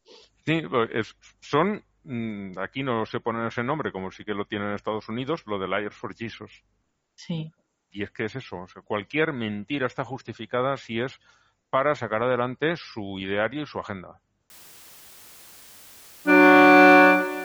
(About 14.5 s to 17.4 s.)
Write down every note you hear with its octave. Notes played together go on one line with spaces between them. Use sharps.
F#3 D4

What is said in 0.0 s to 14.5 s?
Sí, pues, es- son, mm, aquí no se pone ese nombre como sí que lo tienen en Estados Unidos, lo de Liars for Jesus. Sí. Y es que es eso, o sea, cualquier mentira está justificada si es para sacar adelante su ideario y su agenda.